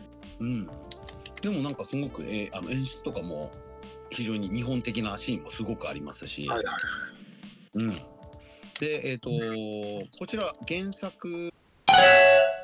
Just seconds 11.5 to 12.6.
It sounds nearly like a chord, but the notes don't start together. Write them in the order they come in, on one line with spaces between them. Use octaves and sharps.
G5 F#5 C#5 E5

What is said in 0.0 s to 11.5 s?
うん、でもなんかすごく、えーあの演出とかも非常に日本的なシーンもすごくありますし、はいはい。うん、でえっ、とこちら原作